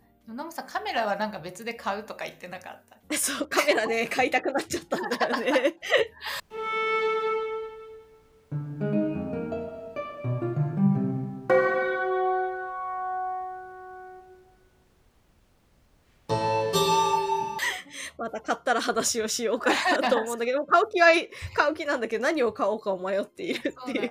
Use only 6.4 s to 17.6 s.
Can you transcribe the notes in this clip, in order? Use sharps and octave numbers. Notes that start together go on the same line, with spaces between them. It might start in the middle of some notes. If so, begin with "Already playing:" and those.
A4
D3
G#3
D#4
F2
A#3
E5
D5
B2
F4
D3
G3
C3
F#4 C5
A2 A5
G4 D5 A#5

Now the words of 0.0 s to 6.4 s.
野もさんカメラはなんか別で買うとか言ってなかった？そうカメラね 買いたくなっちゃったんだよね。